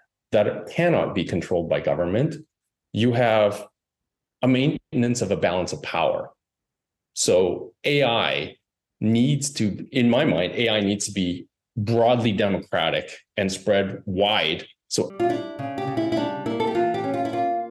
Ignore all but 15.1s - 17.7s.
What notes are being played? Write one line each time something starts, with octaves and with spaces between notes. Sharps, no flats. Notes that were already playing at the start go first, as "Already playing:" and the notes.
Already playing: G3
F4
D4 E4
C#3
G4
C#3
E4
E4
G3 D4
A#3 E4
A4
G4
E3 F4
G4
C#4
F4
E4
A#3 F4